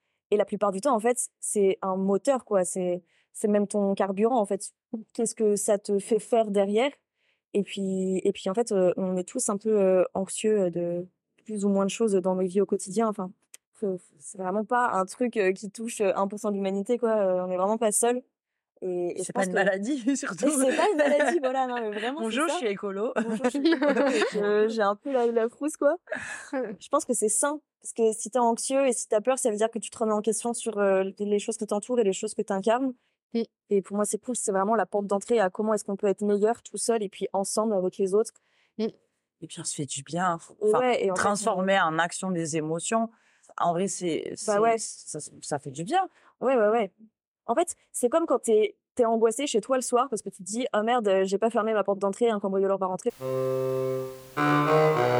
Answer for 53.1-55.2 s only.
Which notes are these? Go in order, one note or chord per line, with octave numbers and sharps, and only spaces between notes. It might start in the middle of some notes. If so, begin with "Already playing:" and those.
C3
D3
D#3
B2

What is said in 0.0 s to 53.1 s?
Et la plupart du temps, en fait, c'est un moteur, quoi. C'est, c'est même ton carburant, en fait. Qu'est-ce que ça te fait faire derrière? Et puis, et puis en fait, euh, on est tous un peu euh, anxieux de plus ou moins de choses dans nos vies au quotidien. Enfin, c'est vraiment pas un truc euh, qui touche euh, 1% de l'humanité, quoi. Euh, on est vraiment pas seul. Et, et C'est pas une que- maladie, surtout. C'est pas une maladie, voilà. Non, mais vraiment. Bonjour, je suis écolo. Bonjour, je suis écolo et que J'ai un peu la, la frousse, quoi. Je pense que c'est sain. Parce que si t'es anxieux et si t'as peur, ça veut dire que tu te remets en question sur euh, les choses qui t'entourent et les choses que t'incarnes. Mm. Et pour moi, c'est cool. C'est vraiment la porte d'entrée à comment est-ce qu'on peut être meilleur tout seul et puis ensemble avec les autres. Et puis, on se fait du bien. Enfin, ouais, et en fait, transformer en action des émotions. En vrai, c'est, Bah ouais. ça, ça fait du bien. Ouais, ouais, ouais. En fait, c'est comme quand t'es t'es angoissé chez toi le soir parce que tu te dis oh merde euh, j'ai pas fermé ma porte d'entrée un cambrioleur va rentrer